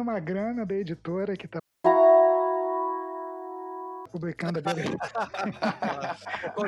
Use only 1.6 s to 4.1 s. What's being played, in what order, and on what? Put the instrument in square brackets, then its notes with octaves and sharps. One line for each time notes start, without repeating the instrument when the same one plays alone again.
[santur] E4 F#4 F5 A#5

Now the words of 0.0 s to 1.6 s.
uma grana da editora que está